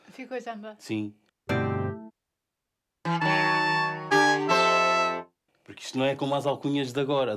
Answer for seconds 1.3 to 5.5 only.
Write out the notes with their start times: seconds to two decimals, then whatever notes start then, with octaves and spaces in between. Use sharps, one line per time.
1.49 G2 B2 D3 A3 C4 E4 G4 D5
3.05 E3
3.21 D#3 F#3 A5
4.11 D3 G4 G#5
4.49 F2 A4 C5 E5